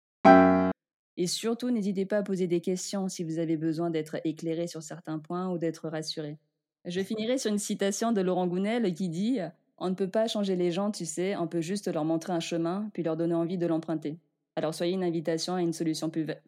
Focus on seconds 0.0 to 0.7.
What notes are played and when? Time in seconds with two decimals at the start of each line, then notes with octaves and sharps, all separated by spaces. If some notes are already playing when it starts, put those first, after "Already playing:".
0.25 F#2 E5 G5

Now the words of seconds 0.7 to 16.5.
Et surtout, n'hésitez pas à poser des questions si vous avez besoin d'être éclairé sur certains points ou d'être rassuré. Je finirai sur une citation de Laurent Gounel qui dit On ne peut pas changer les gens, tu sais, on peut juste leur montrer un chemin, puis leur donner envie de l'emprunter. Alors soyez une invitation à une solution plus,